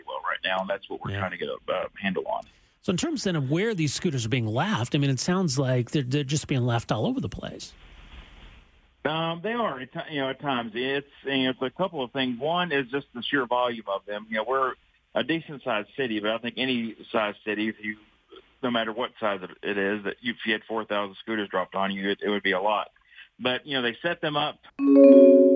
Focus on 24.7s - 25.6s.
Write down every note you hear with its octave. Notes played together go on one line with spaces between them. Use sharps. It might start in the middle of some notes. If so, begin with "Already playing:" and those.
C#4
G#4
C#5
C4
F#4